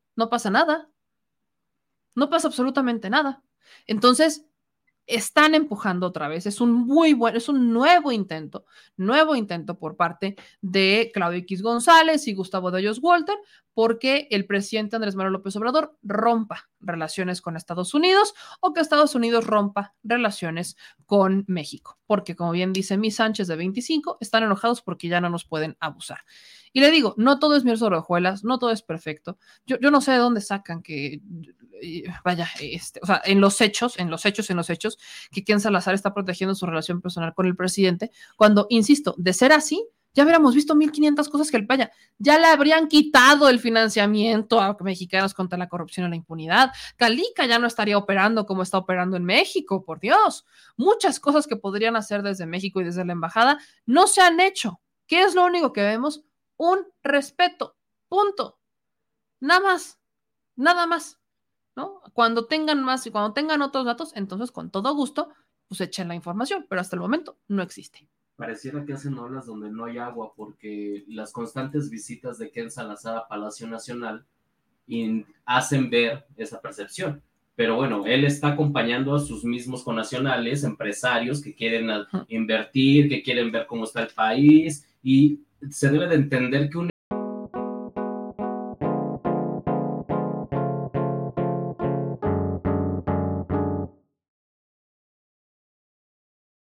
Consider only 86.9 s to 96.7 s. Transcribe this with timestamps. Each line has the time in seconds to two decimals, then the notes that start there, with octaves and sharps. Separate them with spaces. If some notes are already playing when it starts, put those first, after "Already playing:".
87.11 G#3 B3 F#4
87.54 G#3 B3 F#4
87.96 G#3 B3 F#4
88.39 G#3 B3 F#4
88.81 D3 F3 G#3 B3 F4
89.25 D3 F3 G#3 B3 F4
89.67 D3 F3 G#3 B3 F4
90.09 D3 F3 G#3 B3 F4
90.52 C#3 F3 A3 F4
90.94 C#3 F3 A3 F4
91.37 C#3 F3 A3 F4
91.79 C#3 F3 A3 F4
92.22 F#2 D3 G#3 D4 G#4
92.65 F#2 D3 G#3 D4 G#4
93.07 F#2 D3 G#3 D4 G#4
93.50 F#2 D3 G#3 D4 G#4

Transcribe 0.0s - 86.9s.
no pasa nada. No pasa absolutamente nada. Entonces, están empujando otra vez. Es un muy buen, es un nuevo intento, nuevo intento por parte de Claudio X González y Gustavo de Walter, porque el presidente Andrés Manuel López Obrador rompa relaciones con Estados Unidos o que Estados Unidos rompa relaciones con México. Porque, como bien dice mi Sánchez de 25, están enojados porque ya no nos pueden abusar. Y le digo, no todo es miel sobre hojuelas, no todo es perfecto. Yo, yo no sé de dónde sacan que, vaya, este, o sea, en los hechos, en los hechos, en los hechos, que Ken Salazar está protegiendo su relación personal con el presidente, cuando, insisto, de ser así, ya hubiéramos visto 1500 cosas que el vaya, ya le habrían quitado el financiamiento a mexicanos contra la corrupción y la impunidad. Calica ya no estaría operando como está operando en México, por Dios. Muchas cosas que podrían hacer desde México y desde la embajada no se han hecho. ¿Qué es lo único que vemos? Un respeto, punto. Nada más, nada más, ¿no? Cuando tengan más y cuando tengan otros datos, entonces con todo gusto, pues echen la información, pero hasta el momento no existe. Pareciera que hacen olas donde no hay agua porque las constantes visitas de Ken Salazar a Palacio Nacional hacen ver esa percepción. Pero bueno, él está acompañando a sus mismos conacionales, empresarios que quieren invertir, que quieren ver cómo está el país y se debe de entender que un